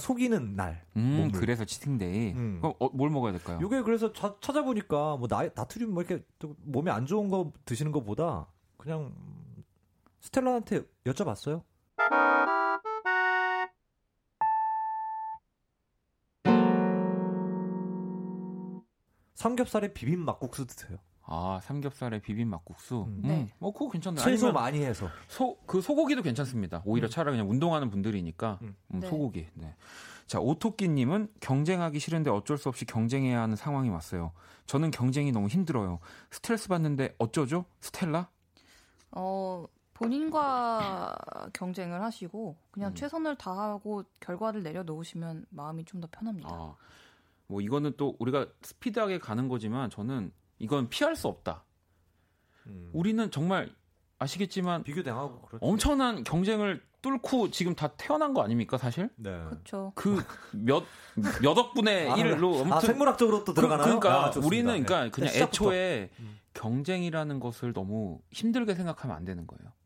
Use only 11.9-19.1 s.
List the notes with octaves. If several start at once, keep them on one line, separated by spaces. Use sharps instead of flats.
G#4 A#4 E5 F5 A5
B3 C#4 D#4 A#4
E4 G4 F6
A4
F#4 F#5 A#5
A5
E3 F#3 G#3 A#3 A4 C5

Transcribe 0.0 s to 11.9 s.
속이는 날. 음, 몸을. 그래서 치팅데이. 음. 그럼 어, 뭘 먹어야 될까요? 요게 그래서 자- 찾아보니까 뭐 나, 나트륨 뭐 이렇게 또 몸에 안 좋은 거 드시는 것보다 그냥 음, 스텔라한테 여쭤봤어요.